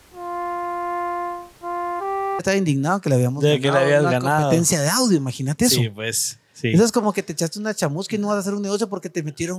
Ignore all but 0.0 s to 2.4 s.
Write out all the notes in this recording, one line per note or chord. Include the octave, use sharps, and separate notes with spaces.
F4
F4
G4